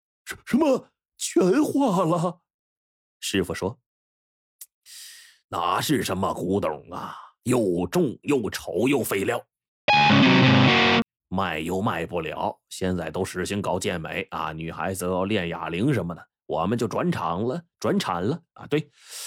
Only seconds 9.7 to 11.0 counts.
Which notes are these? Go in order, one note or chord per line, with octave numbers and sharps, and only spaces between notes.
D2 G#5
G#2 C#3
C3 F#3
G#2 C3
A#3 F#4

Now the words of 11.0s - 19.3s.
卖又卖不了。现在都实行搞健美啊，女孩子要练哑铃什么的，我们就转场了，转产了啊。对，